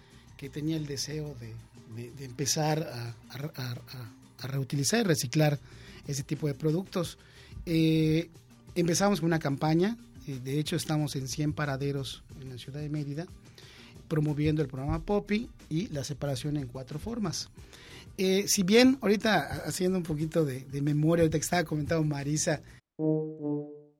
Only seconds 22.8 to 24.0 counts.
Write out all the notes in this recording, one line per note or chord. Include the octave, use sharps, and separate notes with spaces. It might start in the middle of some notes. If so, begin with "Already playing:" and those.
D#3
D3